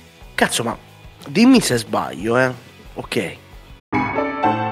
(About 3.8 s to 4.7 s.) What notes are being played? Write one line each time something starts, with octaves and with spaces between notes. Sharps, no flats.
G#1 C#2 C3 G#5 B5 C#7
C#4 A4 D5
A2 A3 C5 F#5 A5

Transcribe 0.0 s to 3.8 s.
cazzo ma, dimmi se sbaglio, eh. Ok.